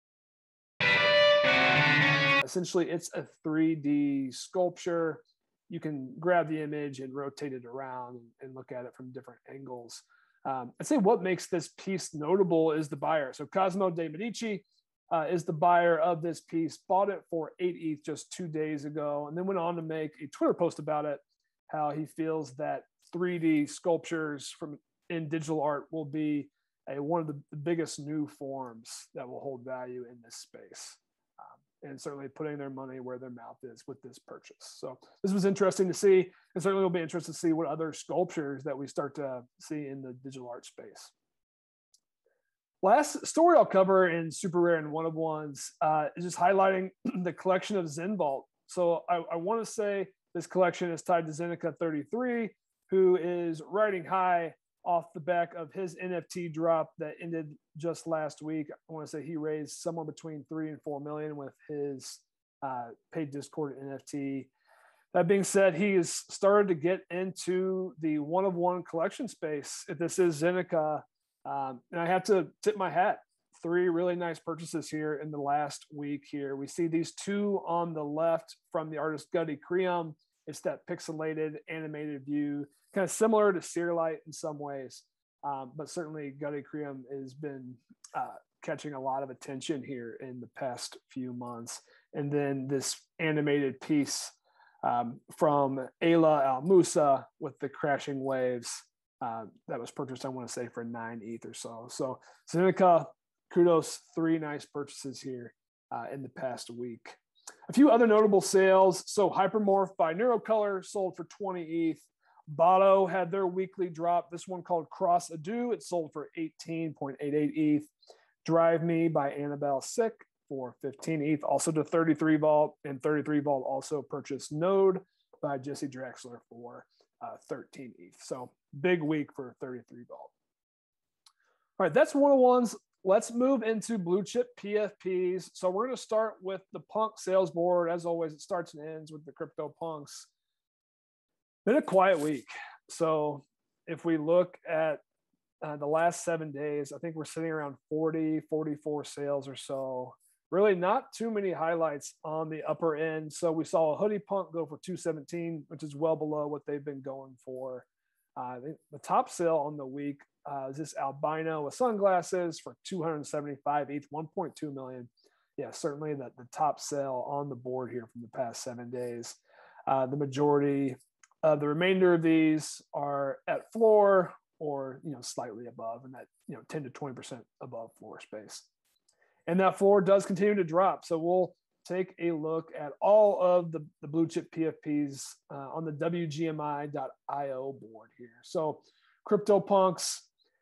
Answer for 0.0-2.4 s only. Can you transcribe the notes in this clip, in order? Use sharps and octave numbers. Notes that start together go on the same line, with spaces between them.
G3 B4
D5
C3 F#4
D3
C#4